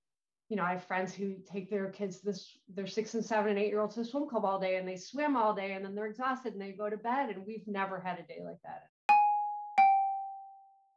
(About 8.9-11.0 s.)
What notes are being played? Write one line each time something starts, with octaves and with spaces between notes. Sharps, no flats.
G#5
G5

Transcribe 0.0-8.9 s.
you know i have friends who take their kids this their six and seven and eight year olds to swim club all day and they swim all day and then they're exhausted and they go to bed and we've never had a day like that